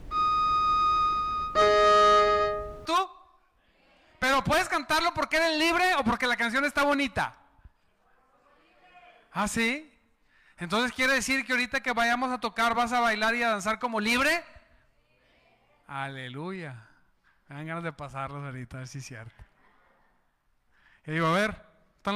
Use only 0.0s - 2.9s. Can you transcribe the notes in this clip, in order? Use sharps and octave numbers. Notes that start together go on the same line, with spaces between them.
D#6
G#4 D#5